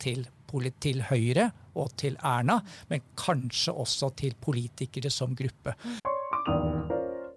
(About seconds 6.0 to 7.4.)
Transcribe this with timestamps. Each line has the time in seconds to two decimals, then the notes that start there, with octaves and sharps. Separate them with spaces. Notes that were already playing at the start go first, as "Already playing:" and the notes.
6.05 C#5 D5 C6 C#6
6.31 C#6 D6
6.46 D#1 E2 G2 D#3 D#6 F7
6.90 C#4 F4 A#4 C5 D5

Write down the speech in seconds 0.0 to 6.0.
til, til Høyre og til Erna, men kanskje også til politikere som gruppe.